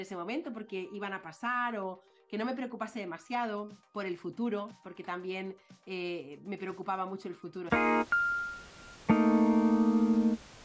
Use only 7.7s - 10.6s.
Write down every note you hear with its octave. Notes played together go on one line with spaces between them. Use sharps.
A#3 D#4 F4 G#4
F6
A3 A#3 D#4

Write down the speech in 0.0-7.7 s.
ese momento, porque iban a pasar, o que no me preocupase demasiado por el futuro, porque también eh, me preocupaba mucho el futuro.